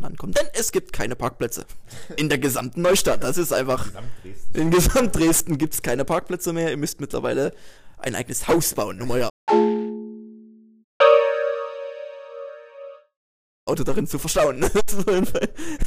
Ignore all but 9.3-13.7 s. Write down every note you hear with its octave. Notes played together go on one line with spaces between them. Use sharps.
A3 F4 G#4 G#5 A5
A#4 C#5 D5 D#6 E6 G6